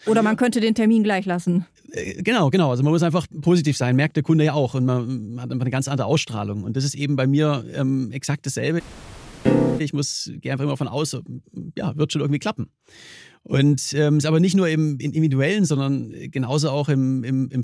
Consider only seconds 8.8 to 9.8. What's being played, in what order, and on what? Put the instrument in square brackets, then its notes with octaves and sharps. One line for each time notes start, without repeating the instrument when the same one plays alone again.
[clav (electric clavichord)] C3 [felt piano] E3 A#3 B3 [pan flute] D4